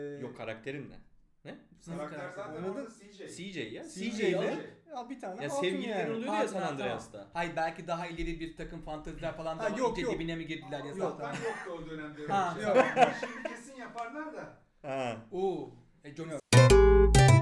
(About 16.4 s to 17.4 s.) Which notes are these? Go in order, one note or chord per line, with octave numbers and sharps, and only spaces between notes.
B2 C5
A1 G#3 G4
C3 G4 D5
G#2 E4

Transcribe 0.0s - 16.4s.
Yok karakterin ne? Ne? Karakter zaten orada CJ. CJ ya. CJ CJ'yi ile- Ya bir tane ya sevgililer yani. oluyor ya San Andreas'ta. Hayır belki daha ileri bir takım fanteziler falan da Ha, yok, yok. dibine mi girdiler ya Yok, zaten. Zaten yoktu o dönemde. Ha, bir şey. yok. Şimdi kesin yaparlar da. Ha. Oo. E, Johnny Yok.